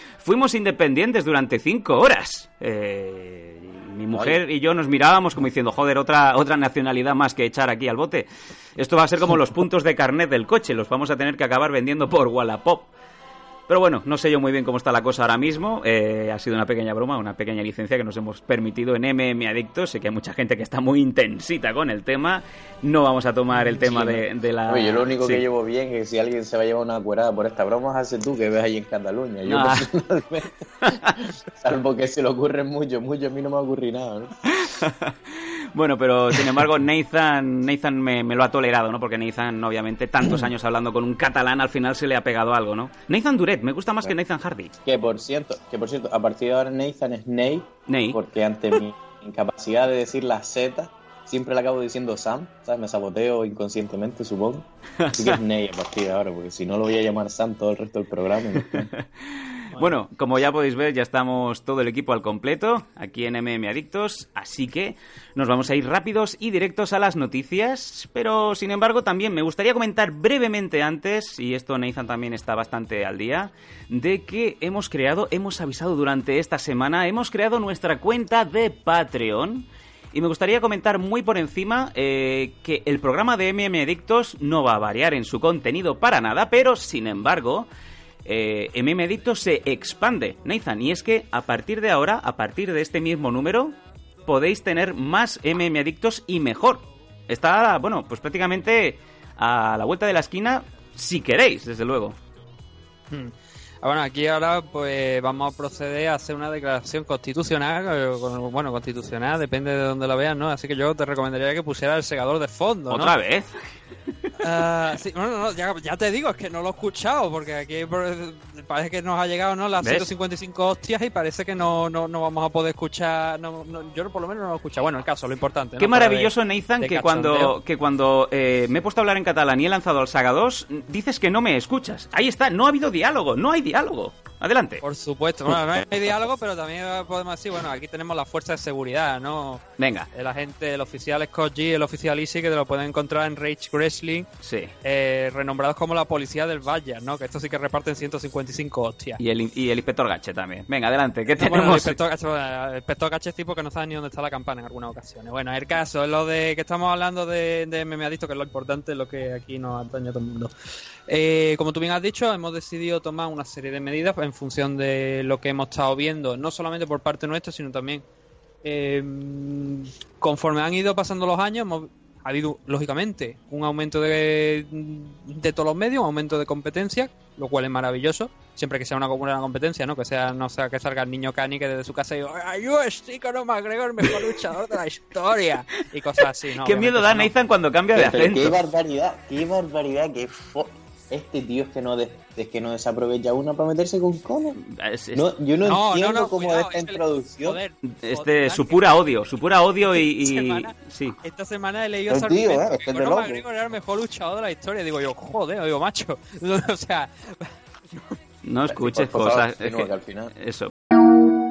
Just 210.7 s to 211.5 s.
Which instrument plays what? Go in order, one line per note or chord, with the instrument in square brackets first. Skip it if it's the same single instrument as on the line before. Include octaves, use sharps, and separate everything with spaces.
[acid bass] A#3 [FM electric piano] E4 F#5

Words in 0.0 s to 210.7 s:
Fuimos independientes durante cinco horas. Eh, mi mujer y yo nos mirábamos como diciendo, joder, otra, otra nacionalidad más que echar aquí al bote. Esto va a ser como los puntos de carnet del coche, los vamos a tener que acabar vendiendo por Wallapop. Pero bueno, no sé yo muy bien cómo está la cosa ahora mismo. Eh, ha sido una pequeña broma, una pequeña licencia que nos hemos permitido en MM Adictos. Sé que hay mucha gente que está muy intensita con el tema. No vamos a tomar el tema Sí, de, de la. Oye, yo lo único Sí. que llevo bien es que si alguien se va a llevar una cuerada por esta broma, hace tú que ves ahí en Cataluña. Yo Ah. personalmente, salvo que se le ocurre mucho, mucho, a mí no me ocurre nada, ¿no? Bueno, pero sin embargo, Nathan, Nathan me, me lo ha tolerado, ¿no? Porque Nathan, obviamente, tantos años hablando con un catalán, al final se le ha pegado algo, ¿no? Nathan Duret, me gusta más que Nathan Hardy. Que por cierto, que por cierto, a partir de ahora Nathan es Nate, Nate. porque ante mi incapacidad de decir la Z, siempre le acabo diciendo Sam, ¿sabes? Me saboteo inconscientemente, supongo. Así que es Nate a partir de ahora, porque si no lo voy a llamar Sam todo el resto del programa. ¿no? Bueno, como ya podéis ver, ya estamos todo el equipo al completo aquí en MM Adictos, así que nos vamos a ir rápidos y directos a las noticias, pero sin embargo también me gustaría comentar brevemente antes, y esto Nathan también está bastante al día, de que hemos creado, hemos avisado durante esta semana, hemos creado nuestra cuenta de Patreon. Y me gustaría comentar muy por encima eh, que el programa de MM Adictos no va a variar en su contenido para nada, pero sin embargo, eh, MM Adictos se expande, Nathan, y es que a partir de ahora, a partir de este mismo número, podéis tener más MM Adictos y mejor. Está, bueno, pues prácticamente a la vuelta de la esquina, si queréis, desde luego. Ah, Bueno, aquí ahora pues vamos a proceder a hacer una declaración constitucional, eh, bueno, constitucional, depende de donde la veas, ¿no? Así que yo te recomendaría que pusieras el segador de fondo, ¿no? Otra vez. Ah, sí, no, no, no, ya, ya te digo, es que no lo he escuchado, porque aquí parece que nos ha llegado, ¿no? Las ¿Ves? 155 hostias y parece que no, no, no vamos a poder escuchar, no, no, yo por lo menos no lo he escuchado. Bueno, el caso, lo importante. Qué maravilloso, de- Nathan, de que cuando, que cuando eh, me he puesto a hablar en catalán y he lanzado al Saga 2, dices que no me escuchas. Ahí está, no ha habido diálogo, no hay diálogo. Adelante. Por supuesto, bueno, no hay diálogo, pero también podemos decir, bueno, aquí tenemos la fuerza de seguridad, ¿no? Venga. El agente, el oficial Scott G, el oficial Easy, que te lo pueden encontrar en Rage Wrestling, Sí. eh, renombrados como la policía del Valle, ¿no? Que estos sí que reparten 155 hostias. Y el, y el inspector Gache también. Venga, adelante. ¿Qué Bueno, el tenemos? inspector Gache, bueno, el inspector Gache es tipo que no sabe ni dónde está la campana en algunas ocasiones. Bueno, el caso es lo de que estamos hablando de, de MMA Adicto, que es lo importante, lo que aquí nos atañe a todo el mundo. Eh, como tú bien has dicho, hemos decidido tomar una serie de medidas en función de lo que hemos estado viendo, no solamente por parte nuestra, sino también eh, conforme han ido pasando los años, hemos- ha habido, lógicamente, un aumento de, de todos los medios, un aumento de competencia, lo cual es maravilloso, siempre que sea una buena competencia, ¿no? Que sea, no sea que salga el niño Cani que desde su casa y diga, yo estoy con McGregor, el mejor luchador de la historia, y cosas así, ¿no? ¿Qué miedo da no. Nathan cuando cambia de Pero qué acento? barbaridad, qué barbaridad, que fo- este tío es que no, des- es que no desaprovecha una para meterse con Conor. Es- es- No, yo no, entiendo no, cómo cuidado, esta introducción. joder, Este, joder, su pura odio, su pura odio y... y- Semana. sí. Esta semana he leído ese tío, eh, es que que es de Conor loco. McGregor era el mejor luchador de la historia. Digo yo, joder, digo, macho. o sea, No escuches Por favor, cosas. es que- al final- Eso.